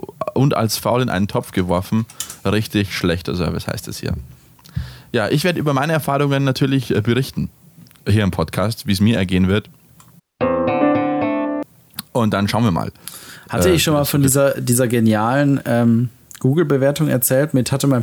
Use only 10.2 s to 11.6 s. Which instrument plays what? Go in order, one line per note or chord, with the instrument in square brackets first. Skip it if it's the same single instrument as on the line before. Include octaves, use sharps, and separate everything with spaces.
[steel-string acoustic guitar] E2 [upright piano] C4
[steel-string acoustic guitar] D3
[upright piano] D4
[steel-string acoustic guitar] D3
A3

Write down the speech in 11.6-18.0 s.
Und dann schauen wir mal. Hatte Äh, ich schon mal von dieser, dieser genialen ähm, Google-Bewertung erzählt mit hatte mein